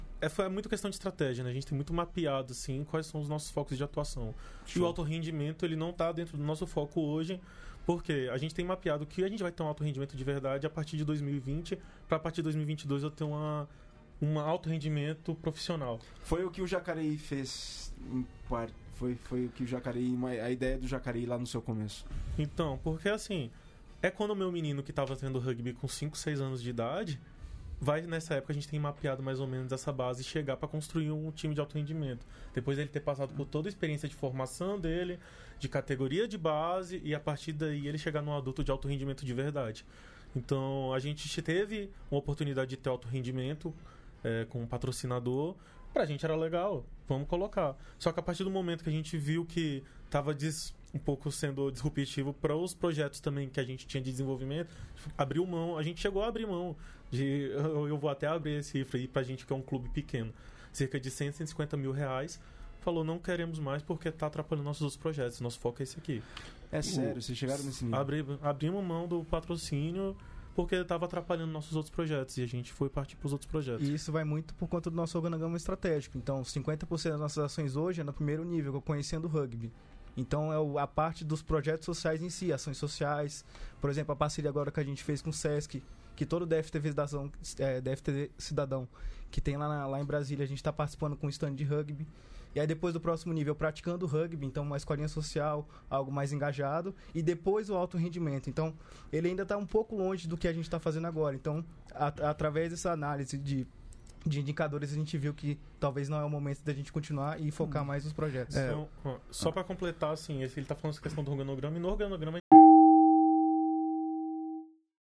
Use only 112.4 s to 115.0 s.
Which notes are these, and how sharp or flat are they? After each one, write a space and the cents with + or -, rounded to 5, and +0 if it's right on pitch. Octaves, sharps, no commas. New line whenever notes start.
D#4 +45 G5 +0